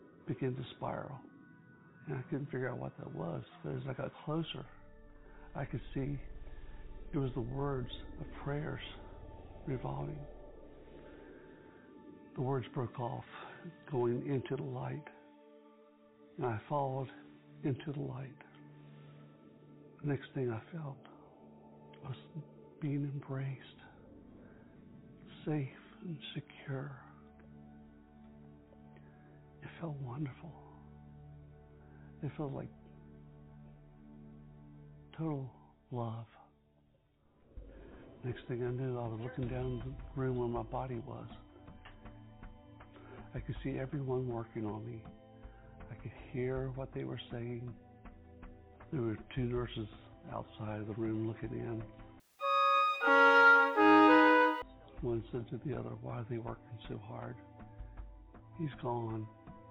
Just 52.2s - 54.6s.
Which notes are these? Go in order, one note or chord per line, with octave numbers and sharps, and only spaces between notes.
C#5 D#6
C#4 A#4 F6
D#4 G#4
B4